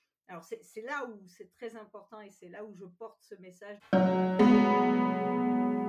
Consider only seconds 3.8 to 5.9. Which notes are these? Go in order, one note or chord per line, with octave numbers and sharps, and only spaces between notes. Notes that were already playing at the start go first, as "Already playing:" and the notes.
F#3
G#3 B3